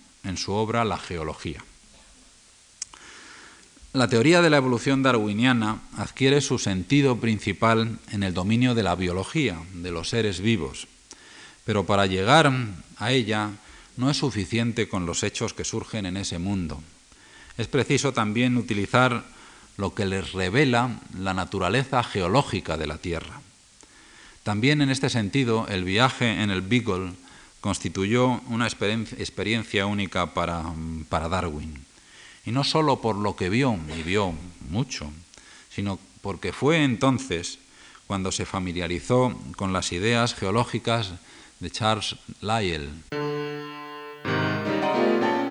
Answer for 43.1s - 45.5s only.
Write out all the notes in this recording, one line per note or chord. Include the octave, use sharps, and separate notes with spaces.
D3
G#2 C3 D#3
C#3 G3 D#4
D5 D#5 F#5 G5 A#5 C6
A3 B3 F4 G4 G#4 D5
A#2 C#4 G5 A5